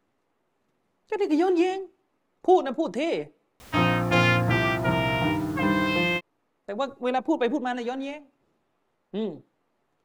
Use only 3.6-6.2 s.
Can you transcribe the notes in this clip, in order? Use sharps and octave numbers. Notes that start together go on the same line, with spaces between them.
A#1 A#2 F3 C4 D#4
A#1 A#2 F3 C4 F4
C2 C3 F3 G4
C2 C3 F3 A#4
G2 D#3 G3
G2 D#3 G3 C5
F3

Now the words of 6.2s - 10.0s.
แต่ว่าเวลาพูดไปพูดมานะย้อนแย้งอืม